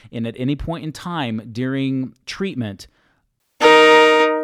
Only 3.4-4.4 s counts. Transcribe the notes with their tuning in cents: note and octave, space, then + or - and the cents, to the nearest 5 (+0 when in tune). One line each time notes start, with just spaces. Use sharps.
D#4 +0 A#4 +10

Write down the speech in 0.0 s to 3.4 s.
And at any point in time during treatment,